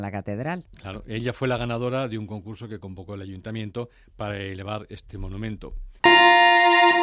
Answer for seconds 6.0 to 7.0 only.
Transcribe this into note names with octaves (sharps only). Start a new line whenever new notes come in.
F4 A#5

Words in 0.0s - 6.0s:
la catedral. Claro, ella fue la ganadora de un concurso que convocó el ayuntamiento para elevar este monumento.